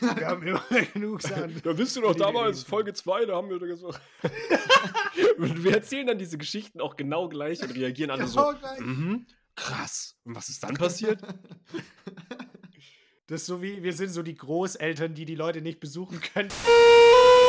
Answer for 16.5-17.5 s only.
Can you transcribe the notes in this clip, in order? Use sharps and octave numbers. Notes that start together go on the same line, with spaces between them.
A#4
B4